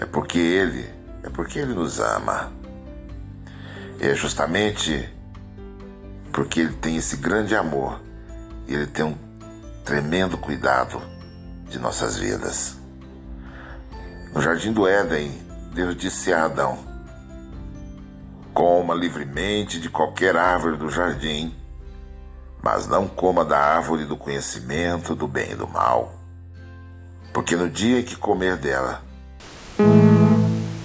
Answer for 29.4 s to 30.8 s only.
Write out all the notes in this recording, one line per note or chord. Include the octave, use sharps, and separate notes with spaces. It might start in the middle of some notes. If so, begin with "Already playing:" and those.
A2 E3 G#3 A3